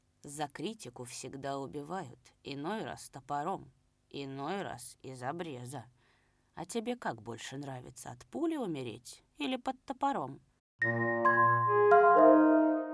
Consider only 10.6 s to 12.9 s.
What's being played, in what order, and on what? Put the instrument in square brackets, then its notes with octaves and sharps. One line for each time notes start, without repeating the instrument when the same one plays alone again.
[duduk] A#2 [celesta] A#6
[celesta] C6 G#6
[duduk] G#4
[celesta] F5 C6 F6
[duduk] D#4 [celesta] A#4 C5 E5